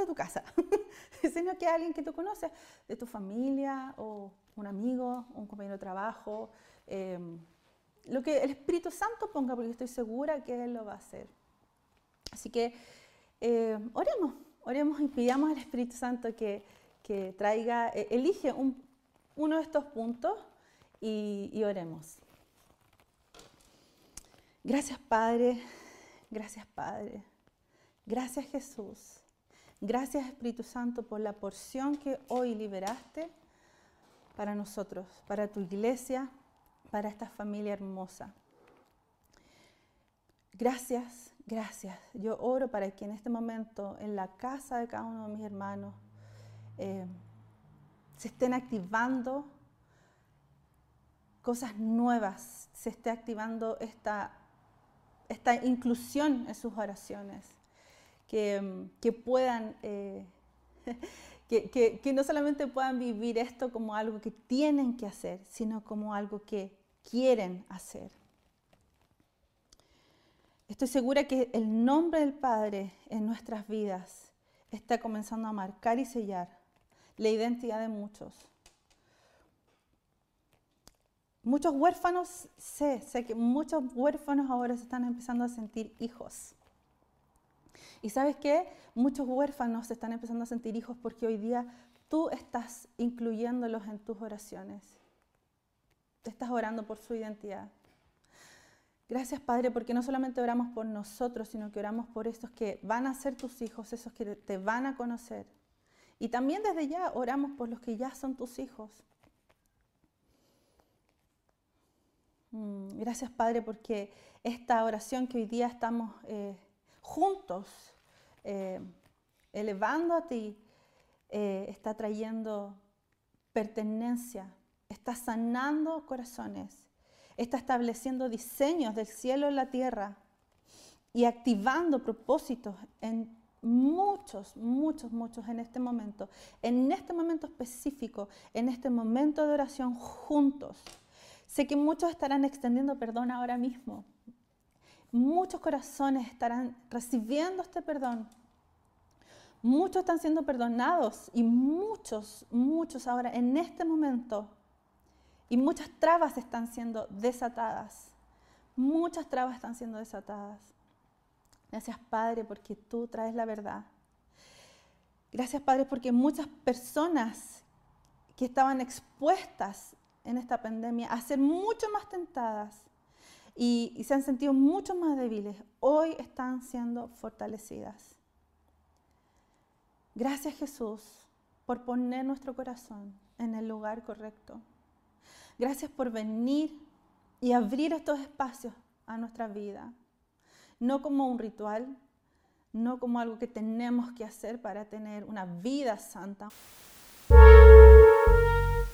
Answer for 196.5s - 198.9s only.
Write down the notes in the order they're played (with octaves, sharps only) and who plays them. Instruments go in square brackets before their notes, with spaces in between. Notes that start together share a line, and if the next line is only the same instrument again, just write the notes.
[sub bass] C2 [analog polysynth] A4 A#4 C#5
[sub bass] F#1 [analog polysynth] A#4